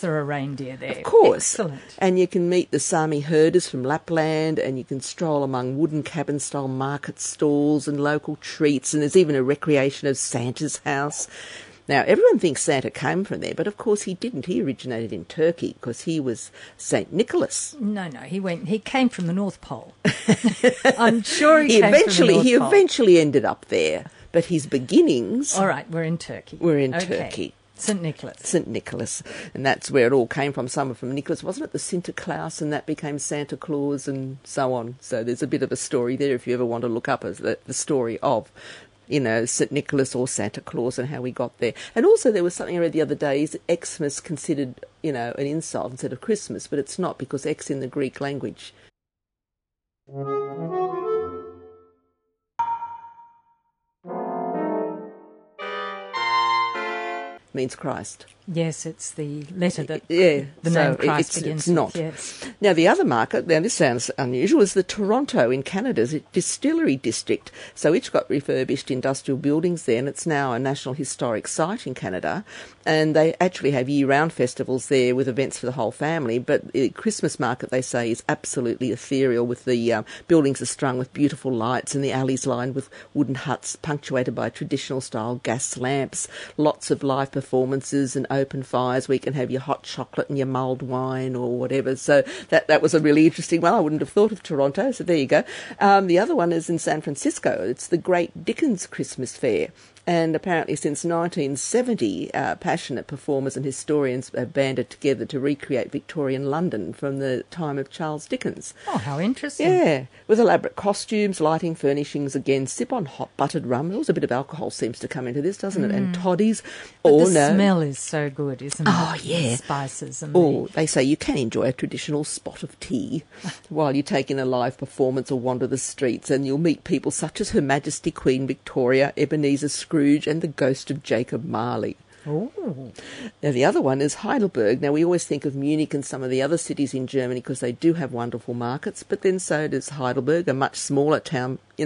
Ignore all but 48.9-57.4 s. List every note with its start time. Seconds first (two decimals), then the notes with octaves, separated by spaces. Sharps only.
50.10 C#3
50.23 G#4
50.41 C#3
50.53 E3
50.69 F#4
50.89 F4
51.03 A4
51.18 F2
52.59 A#5
54.06 F3 F#3 A3 B3 C4 F4
54.54 F3 G3 A3 D#4 A4
55.59 G3 G#4 B4 D5 D#5
56.14 A#2 A#5 C6
56.74 A3 C#4 F4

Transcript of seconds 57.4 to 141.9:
means Christ. Yes, it's the letter that yeah, the so name Christ it's, begins it's not. with. Yes. Now, the other market, now this sounds unusual, is the Toronto in Canada's distillery district. So it's got refurbished industrial buildings there, and it's now a National Historic Site in Canada. And they actually have year-round festivals there with events for the whole family. But the Christmas market, they say, is absolutely ethereal with the um, buildings are strung with beautiful lights and the alleys lined with wooden huts punctuated by traditional-style gas lamps, lots of live performances and open fires you can have your hot chocolate and your mulled wine or whatever. So that, that was a really interesting one. I wouldn't have thought of Toronto, so there you go. Um, the other one is in San Francisco. It's the Great Dickens Christmas Fair. And apparently, since 1970, uh, passionate performers and historians have banded together to recreate Victorian London from the time of Charles Dickens. Oh, how interesting. Yeah, with elaborate costumes, lighting, furnishings, again, sip on hot buttered rum. There's a bit of alcohol seems to come into this, doesn't it? And mm. toddies. But or the no. smell is so good, isn't it? oh, yeah. The spices and Or the... they say you can enjoy a traditional spot of tea while you take in a live performance or wander the streets, and you'll meet people such as Her Majesty Queen Victoria, Ebenezer Scrooge, Scrooge and the ghost of Jacob Marley. Ooh. Now, the other one is Heidelberg. Now, we always think of Munich and some of the other cities in Germany because they do have wonderful markets, but then so does Heidelberg, a much smaller town you